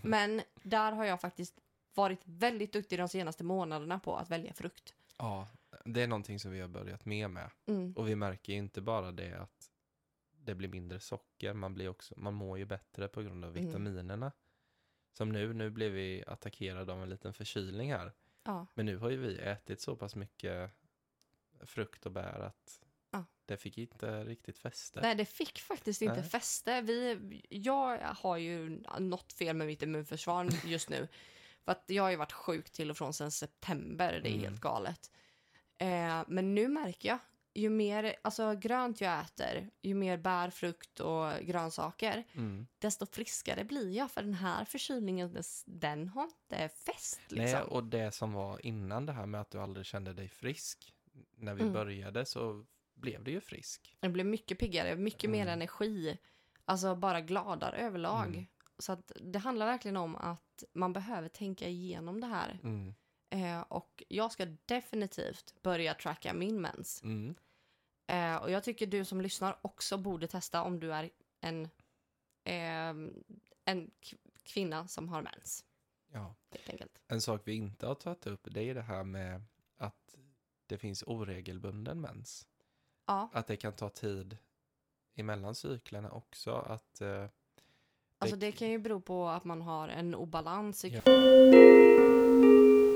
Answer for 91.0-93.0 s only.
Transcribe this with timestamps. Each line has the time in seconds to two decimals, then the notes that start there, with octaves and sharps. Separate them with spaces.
91.06 C4 C5
91.52 F4 G#4 A#4
91.98 C4
92.43 G#4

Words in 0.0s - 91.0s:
Men där har jag faktiskt varit väldigt duktig de senaste månaderna på att välja frukt. Ja, det är någonting som vi har börjat med med. Mm. Och vi märker ju inte bara det att det blir mindre socker, man, blir också, man mår ju bättre på grund av Mm. vitaminerna. Som nu, nu blev vi attackerade av en liten förkylning här. Ja. Men nu har ju vi ätit så pass mycket frukt och bär att Ja. det fick inte riktigt fäste. Nej, det fick faktiskt inte Nej. fäste. Vi, jag har ju något fel med mitt immunförsvar just nu. För att jag har ju varit sjuk till och från sedan september. Det är Mm. helt galet. Eh, men nu märker jag, ju mer alltså, grönt jag äter, ju mer bär, frukt och grönsaker, Mm. desto friskare blir jag. För den här förkylningen, den har inte fäst. Liksom. Nej, och det som var innan det här med att du aldrig kände dig frisk. När vi Mm. började så blev du ju frisk. Jag blev mycket piggare, mycket mer Mm. energi. Alltså bara gladare överlag. Så att det handlar verkligen om att man behöver tänka igenom det här. Mm. Eh, och jag ska definitivt börja tracka min mens. Mm. Eh, och jag tycker du som lyssnar också borde testa om du är en, eh, en kvinna som har mens. Ja. Helt enkelt. En sak vi inte har tagit upp det är det här med att det finns oregelbunden mens. Ja, Att det kan ta tid emellan cyklerna också. Att, eh, alltså det kan ju bero på att man har en obalans i Ja.